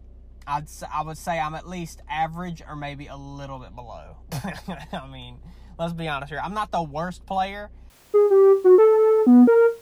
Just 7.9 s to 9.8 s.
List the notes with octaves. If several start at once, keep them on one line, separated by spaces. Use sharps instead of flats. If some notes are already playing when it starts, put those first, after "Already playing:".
G#4
G4
F#4
A4
B3
A#4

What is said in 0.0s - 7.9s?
I'd I would say I'm at least average or maybe a little bit below. I mean, let's be honest here. I'm not the worst player